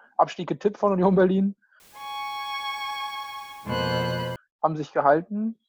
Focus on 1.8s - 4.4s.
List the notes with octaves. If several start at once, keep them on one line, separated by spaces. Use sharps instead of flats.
G#5 C#6
F2 B2 A#3 C5 B5 F#6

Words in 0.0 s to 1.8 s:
Abstieg getippt von Union Berlin,